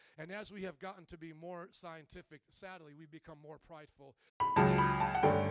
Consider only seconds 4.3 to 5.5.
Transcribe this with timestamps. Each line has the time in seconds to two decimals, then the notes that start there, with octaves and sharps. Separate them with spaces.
4.40 B5
4.56 C#2 C#3 F#3 A5
4.78 B5
5.00 A5
5.15 F#5
5.23 G2 D3 A3 C#4 G5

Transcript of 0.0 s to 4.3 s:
And as we have gotten to be more scientific, sadly, we've become more prideful.